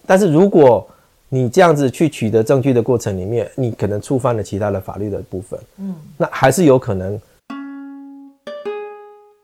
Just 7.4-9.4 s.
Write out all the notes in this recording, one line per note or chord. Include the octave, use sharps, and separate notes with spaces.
C#4
D5
G#4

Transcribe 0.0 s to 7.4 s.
但是如果你这样子去取得证据的过程里面，你可能触犯了其他的法律的部分。嗯，那还是有可能